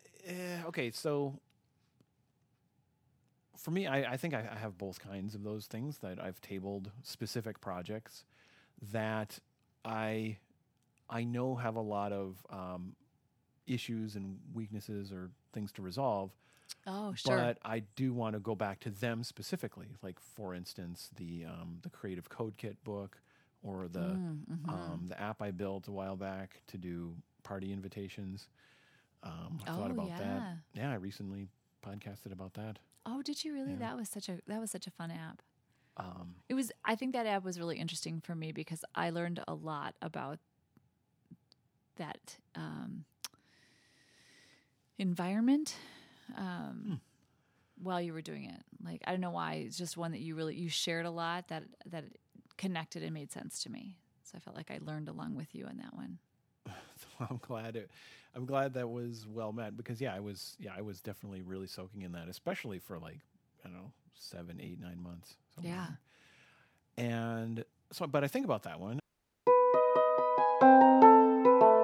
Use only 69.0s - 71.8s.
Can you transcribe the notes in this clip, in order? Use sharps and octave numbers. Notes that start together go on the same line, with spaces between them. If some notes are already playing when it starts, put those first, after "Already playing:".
B4
D#5
D#5
B5
G#5
C4
A#5
A4
B4
A3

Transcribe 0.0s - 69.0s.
eh, okay, so for me, I, I think I, I have both kinds of those things that I've tabled specific projects that I I know have a lot of um, issues and weaknesses or things to resolve. Oh, sure. But I do want to go back to them specifically. Like for instance, the um, the Creative Code Kit book, or the Mm, mm-hmm. um, the app I built a while back to do party invitations. Um, I thought Oh, about yeah. that. Yeah, I recently podcasted about that. Oh, did you really? Yeah. That was such a that was such a fun app. Um, It was. I think that app was really interesting for me because I learned a lot about that um, environment um, while you were doing it. Like I don't know why. It's just one that you really you shared a lot that that connected and made sense to me. So I felt like I learned along with you on that one. I'm glad it. I'm glad that was well met because yeah, I was yeah I was definitely really soaking in that, especially for like I don't know seven, eight, nine months. somewhere Yeah. And so, but I think about that one.